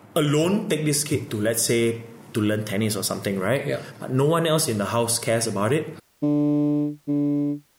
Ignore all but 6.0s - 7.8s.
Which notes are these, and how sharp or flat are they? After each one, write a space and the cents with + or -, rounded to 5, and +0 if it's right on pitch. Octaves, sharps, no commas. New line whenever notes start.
D3 +5
D3 -25